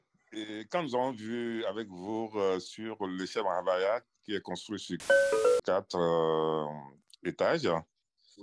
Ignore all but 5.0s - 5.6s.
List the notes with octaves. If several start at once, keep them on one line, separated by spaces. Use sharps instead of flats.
C#5
A4
B4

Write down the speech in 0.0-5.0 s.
quand nous avons vu avec vous euh, sur le chef Havaya, qui est construit sur